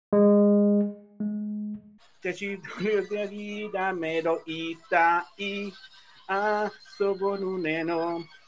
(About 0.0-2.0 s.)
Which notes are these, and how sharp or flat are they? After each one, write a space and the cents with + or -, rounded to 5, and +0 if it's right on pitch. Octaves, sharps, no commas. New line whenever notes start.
G#3 -20
G#3 +20